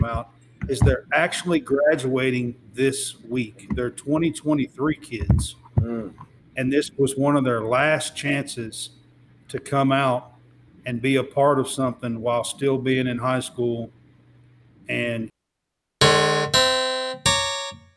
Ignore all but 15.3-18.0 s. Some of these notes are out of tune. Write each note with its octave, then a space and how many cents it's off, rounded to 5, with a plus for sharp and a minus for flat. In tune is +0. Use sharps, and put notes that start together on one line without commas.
D3 +40 G#3 +0 C#5 +0
C4 -20 E5 +0
C#5 +0 A#5 -25 D6 +0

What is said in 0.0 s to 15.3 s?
out is they're actually graduating this week. They're 2023 kids, Mm. and this was one of their last chances to come out and be a part of something while still being in high school and